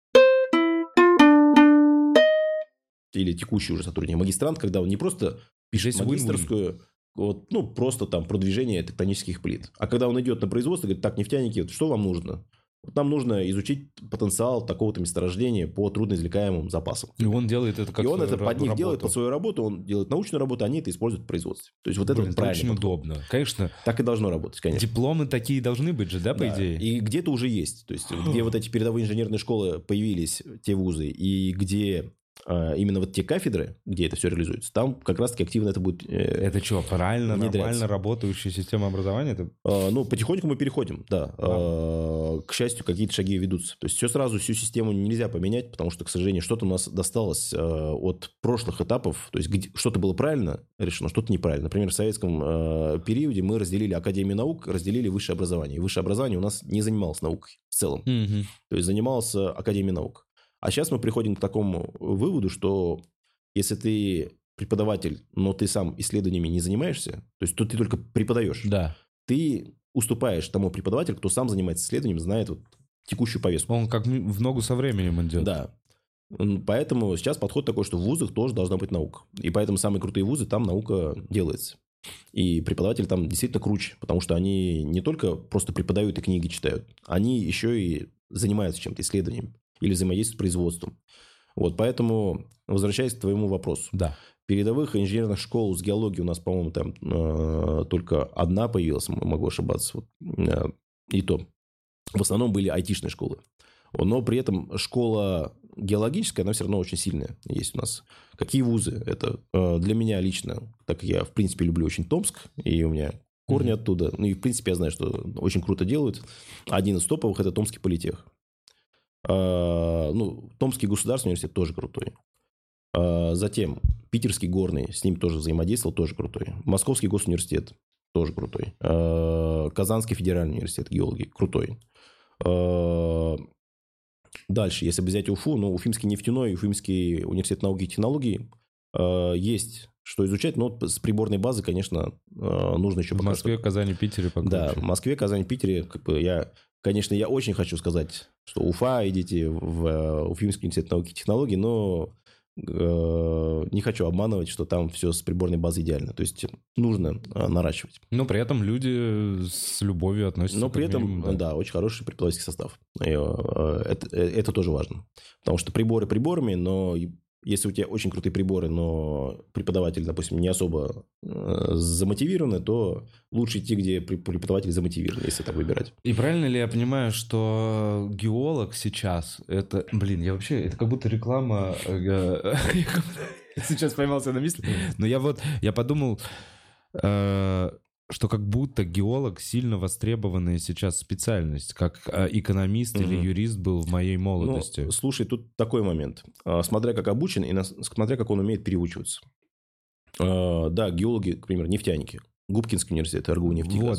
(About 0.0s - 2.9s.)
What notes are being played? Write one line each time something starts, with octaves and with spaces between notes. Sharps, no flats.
C5
E4
F4
D4
D4
D#5